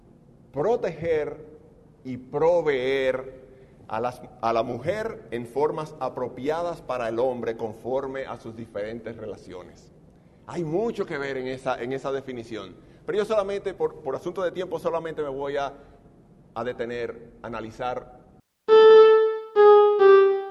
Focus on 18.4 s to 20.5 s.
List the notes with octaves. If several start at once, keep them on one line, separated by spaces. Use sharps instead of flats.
A4
G#4
G4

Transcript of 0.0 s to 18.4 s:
proteger y proveer a, la mujer en formas apropiadas para el hombre conforme a sus diferentes relaciones. Hay mucho que ver en esa, definición, pero yo solamente, por, asunto de tiempo, solamente me voy a, a detener, a analizar